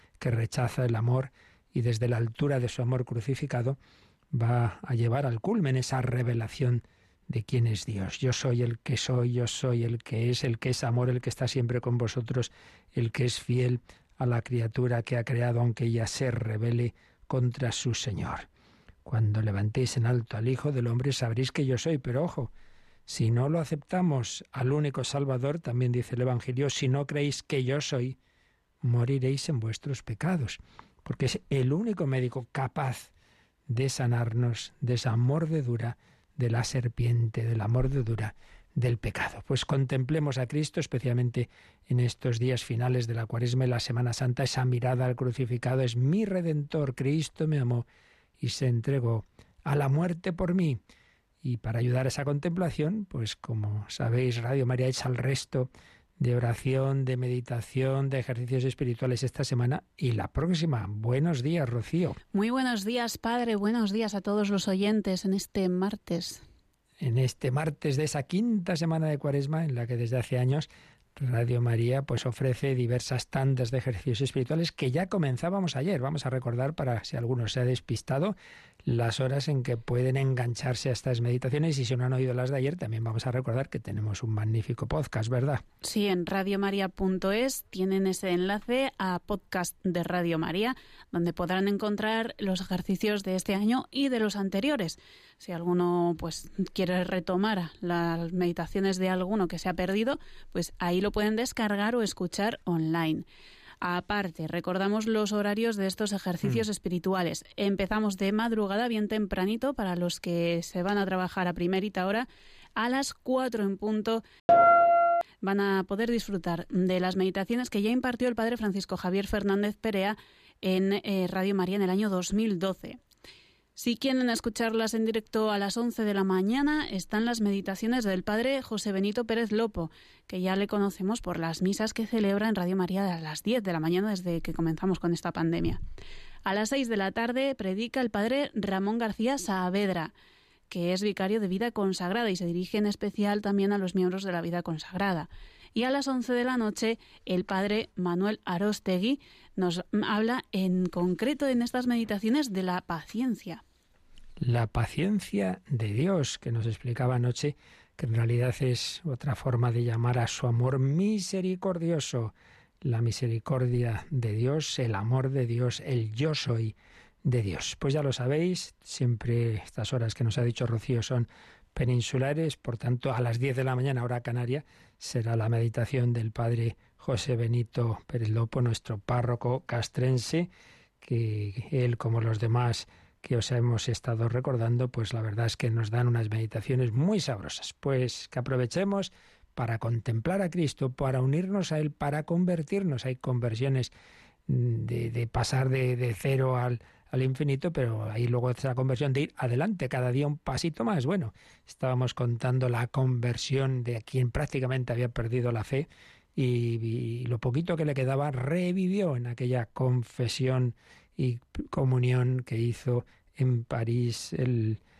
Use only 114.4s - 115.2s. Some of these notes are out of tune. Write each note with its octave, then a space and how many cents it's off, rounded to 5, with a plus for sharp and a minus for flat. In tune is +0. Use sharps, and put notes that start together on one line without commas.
F5 -30